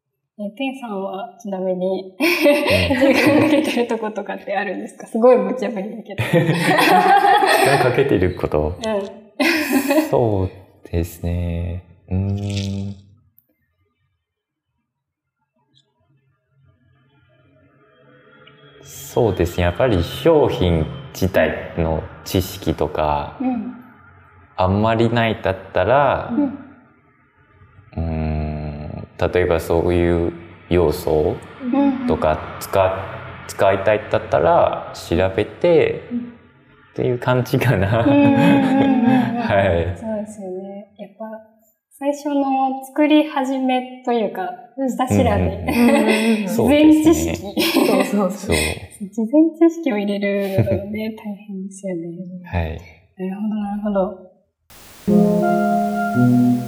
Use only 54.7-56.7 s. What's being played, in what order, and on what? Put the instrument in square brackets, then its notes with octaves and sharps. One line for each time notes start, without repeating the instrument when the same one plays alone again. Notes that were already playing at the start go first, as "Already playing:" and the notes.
[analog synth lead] F3 [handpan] G#3
[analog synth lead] F5
F5
B2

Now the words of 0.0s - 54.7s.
え、テンさんはちなみに、うん時間かけてるとことかってあるんですか？すごい無茶ぶりだけど。時間かけてること？うん。そうですね。うーん。そうですね。やっぱり商品自体の知識とか、うん。あんまりないだったらう、ん。例えばそういう要素うん。とか使使いたいだったら調べてうんっていう感じかな。はい。そうですよね。やっぱ、最初の作り始めというか、うん下調べ。うん事前知識。そうそうそ。う。事前知識を入れるのがね、大変ですよね。はい。なるほど、なるほど。